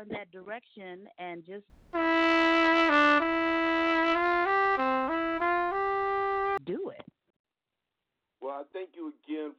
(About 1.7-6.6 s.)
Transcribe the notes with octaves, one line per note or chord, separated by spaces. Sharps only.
E4
D4
E4
F4
G4
C4
E4
F4
G4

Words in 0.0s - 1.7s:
in that direction and just